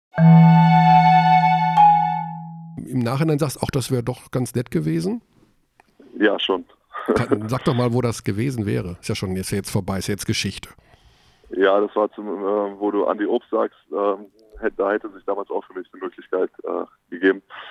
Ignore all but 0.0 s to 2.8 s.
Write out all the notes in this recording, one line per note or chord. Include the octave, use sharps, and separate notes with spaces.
E3 F#5 A5
G#5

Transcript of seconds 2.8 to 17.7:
im Nachhinein sagst, auch das wäre doch ganz nett gewesen? Ja, ja, schon. Sag doch mal, wo das gewesen wäre. Ist ja schon jetzt, jetzt vorbei, ist ja jetzt Geschichte. Ja, das war zum, äh, wo du Andi Obst sagst, ähm, hätte, da hätte sich damals auch für mich eine Möglichkeit äh, gegeben.